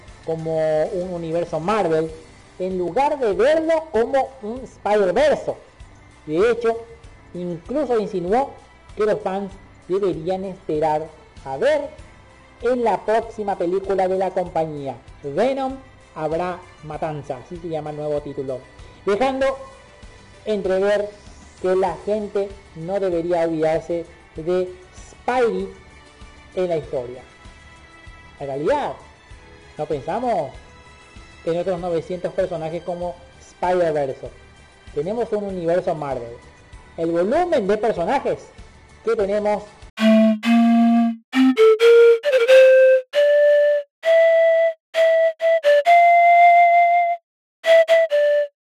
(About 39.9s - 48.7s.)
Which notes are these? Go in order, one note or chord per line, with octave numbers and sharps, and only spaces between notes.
A3
A#3
C4
A4
A#4
D5
C5
A#4
C5
D5
E5
E5
E5
D5
F5
E5
E5
D5